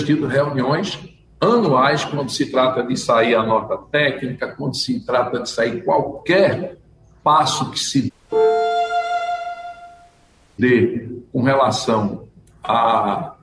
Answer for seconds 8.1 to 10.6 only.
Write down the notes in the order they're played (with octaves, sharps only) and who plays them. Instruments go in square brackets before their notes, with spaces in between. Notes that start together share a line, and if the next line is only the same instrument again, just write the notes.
[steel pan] A4 [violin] F5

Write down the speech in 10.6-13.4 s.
dê com relação à